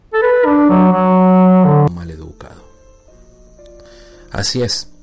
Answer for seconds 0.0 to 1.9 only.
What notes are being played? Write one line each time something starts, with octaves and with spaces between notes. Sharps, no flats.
A4
B4
D4
F#3
F#3
D3